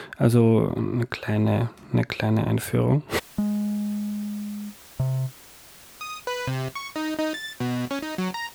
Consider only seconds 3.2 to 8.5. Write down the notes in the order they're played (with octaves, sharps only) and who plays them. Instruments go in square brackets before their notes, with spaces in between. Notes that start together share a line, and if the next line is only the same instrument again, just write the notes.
[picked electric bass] G#3
C3
[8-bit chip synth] D#6
B4
C3
C#6
D#4
D#4
A6
B2
C#4
D#4
F#3
A#5